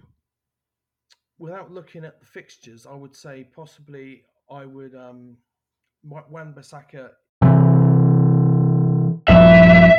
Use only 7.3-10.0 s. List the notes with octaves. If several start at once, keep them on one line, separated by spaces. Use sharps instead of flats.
C3 E3
A#1 G2 F3 E5